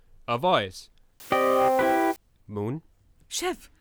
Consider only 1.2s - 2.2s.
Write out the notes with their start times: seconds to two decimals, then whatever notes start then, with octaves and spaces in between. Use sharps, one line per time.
1.32 C4 G4 D5 D#5
1.79 E4 G4 B4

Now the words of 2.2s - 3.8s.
Moon? Ship,